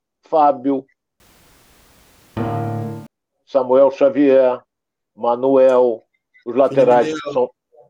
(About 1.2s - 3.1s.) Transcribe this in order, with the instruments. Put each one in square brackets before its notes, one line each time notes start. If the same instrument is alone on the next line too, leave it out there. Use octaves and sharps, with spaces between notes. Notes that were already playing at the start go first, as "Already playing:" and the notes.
[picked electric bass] A2 [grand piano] D3 A#3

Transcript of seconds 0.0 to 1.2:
Fábio,